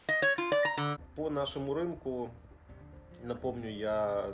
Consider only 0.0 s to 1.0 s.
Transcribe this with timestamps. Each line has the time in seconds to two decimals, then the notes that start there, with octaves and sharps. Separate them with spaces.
0.09 D#5
0.22 C#5
0.38 F4
0.52 D5
0.65 A#5
0.77 D3